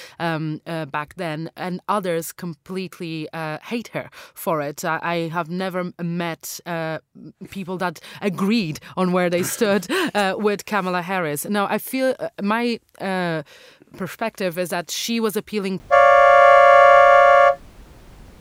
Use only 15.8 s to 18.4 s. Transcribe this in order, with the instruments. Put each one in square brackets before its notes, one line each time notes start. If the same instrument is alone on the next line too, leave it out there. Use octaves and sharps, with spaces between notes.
[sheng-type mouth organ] C#5 D5 F5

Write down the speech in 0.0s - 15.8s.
um, uh, back then, and others completely uh, hate her for it. I, I have never met uh, people that agreed on where they stood uh, with Kamala Harris. Now, I feel uh, my uh, perspective is that she was appealing